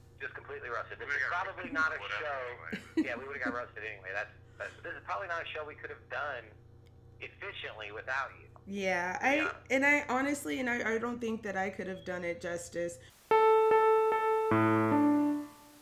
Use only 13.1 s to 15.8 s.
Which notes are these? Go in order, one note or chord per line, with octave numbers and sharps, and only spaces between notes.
A4
A4
A4
A2
D4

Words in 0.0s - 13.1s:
just completely roasted. This We is probably not a show. anyway. yeah, we would have got roasted anyway. That's, that's this is probably not a show we could have done efficiently without you. Yeah, I Yeah. and I honestly and I, I don't think that I could have done it justice